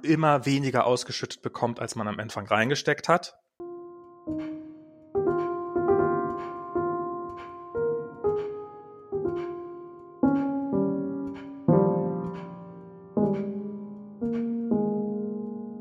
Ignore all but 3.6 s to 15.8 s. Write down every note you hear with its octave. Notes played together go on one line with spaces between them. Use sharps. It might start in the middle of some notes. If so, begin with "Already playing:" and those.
Already playing: F4
D#4
G4
F4
F4
G4
F4
F4
A#4
G#4
G4
F4
C#4
G3
F3
G3
G#3
G3
A#3
G#3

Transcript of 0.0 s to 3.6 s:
immer weniger ausgeschüttet bekommt, als man am Anfang reingesteckt hat.